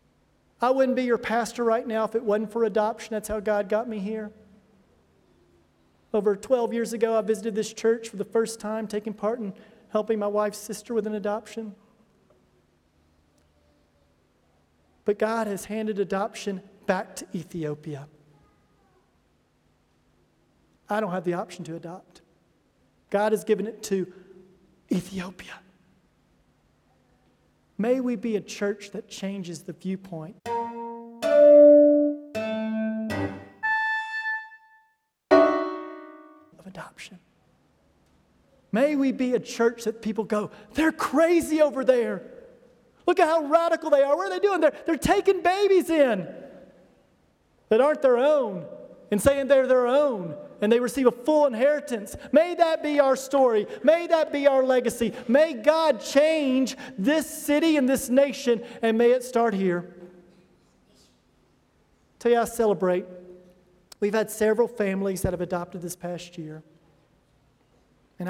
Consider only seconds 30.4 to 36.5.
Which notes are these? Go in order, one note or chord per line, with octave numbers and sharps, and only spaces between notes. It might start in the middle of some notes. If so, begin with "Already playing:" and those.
A#3
D4 D5 E5
A3
E2 G2 C#3
A5
D4 D#4 F#4 D#5 E5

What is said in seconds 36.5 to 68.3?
of adoption. May we be a church that people go, they're crazy over there. Look at how radical they are. What are they doing? They're, they're taking babies in that aren't their own and saying they're their own and they receive a full inheritance. May that be our story. May that be our legacy. May God change this city and this nation, and may it start here. Tell you, I celebrate. We've had several families that have adopted this past year, and